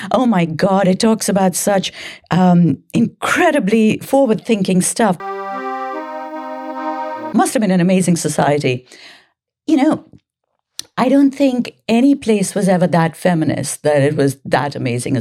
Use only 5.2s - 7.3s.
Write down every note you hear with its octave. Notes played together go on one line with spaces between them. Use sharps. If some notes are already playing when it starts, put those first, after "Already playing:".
Already playing: G3 G4
C4
D#4
C4
D#4
A#2